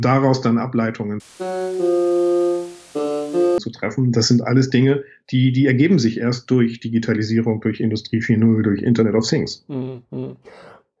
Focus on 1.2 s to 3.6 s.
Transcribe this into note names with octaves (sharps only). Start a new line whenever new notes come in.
F#3
F3
D3
F3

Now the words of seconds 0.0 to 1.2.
daraus dann Ableitungen